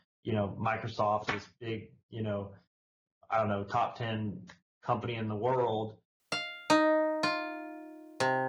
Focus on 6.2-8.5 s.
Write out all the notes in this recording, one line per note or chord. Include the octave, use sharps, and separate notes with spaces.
F5
D#4
F4
C3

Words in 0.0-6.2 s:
you know Microsoft, this big you know I don't know top ten company in the world,